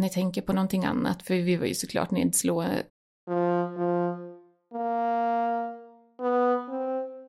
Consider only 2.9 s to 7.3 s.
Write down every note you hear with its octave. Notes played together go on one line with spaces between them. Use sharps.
F3
F3
A#3
B3
C4